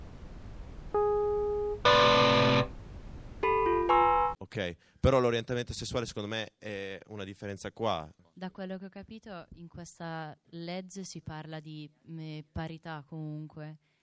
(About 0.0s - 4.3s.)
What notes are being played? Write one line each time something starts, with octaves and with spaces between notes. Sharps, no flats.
G#4
A2 C3 B4 D5
G4 A4 B5
F4
B4 G#5 A#5 C6 C#6 E6